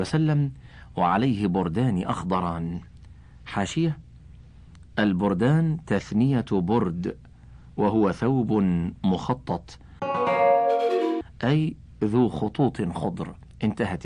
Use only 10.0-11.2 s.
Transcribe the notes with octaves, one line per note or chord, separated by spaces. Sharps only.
C#4
B3 B4
A#3 C#5
A#4
A#4
F#4
E4